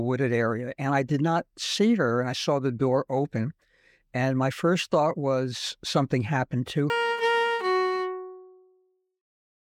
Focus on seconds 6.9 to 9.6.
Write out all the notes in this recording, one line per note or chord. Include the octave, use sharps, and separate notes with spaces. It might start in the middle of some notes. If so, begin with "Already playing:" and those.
Already playing: A#4
A#4
F#4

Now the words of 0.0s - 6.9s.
wooded area. And I did not see her, and I saw the door open. And my first thought was something happened to